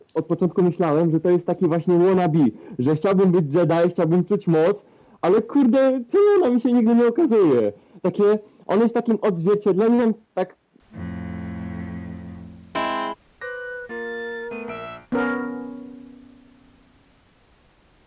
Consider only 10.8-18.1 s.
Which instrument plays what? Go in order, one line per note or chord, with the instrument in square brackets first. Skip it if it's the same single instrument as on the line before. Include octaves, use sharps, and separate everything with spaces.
[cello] F2 A2
[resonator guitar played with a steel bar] G#3 E4 [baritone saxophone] C4
[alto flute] B4 [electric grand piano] C5 D6 A#6 [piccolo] F#6
[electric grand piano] A#3 F4 [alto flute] A#4 [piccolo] A6
[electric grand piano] A3 B3 [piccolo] D#7
[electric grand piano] A#1 D7 [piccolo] E5
[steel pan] B3 C#4 A#4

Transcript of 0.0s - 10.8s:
od początku myślałem, że to jest taki właśnie wannabe, że chciałbym być Jedi, chciałbym czuć moc, ale kurde, czemu ona mi się nigdy nie okazuje? Takie, on jest takim odzwierciedleniem, tak